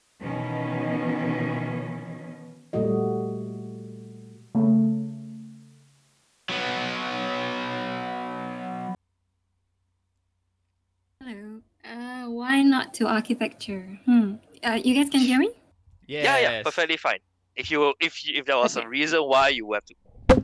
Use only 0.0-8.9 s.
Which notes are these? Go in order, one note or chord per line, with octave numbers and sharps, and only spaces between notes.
B2 D#3 E3 C#4
A#2 G3 A3 F#4 D#5
C#3 A3
F#3 B3